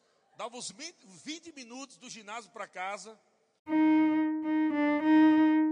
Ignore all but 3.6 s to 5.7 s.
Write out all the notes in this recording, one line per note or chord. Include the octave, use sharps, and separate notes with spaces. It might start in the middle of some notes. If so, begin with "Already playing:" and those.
D#4
D#4
D4
D#4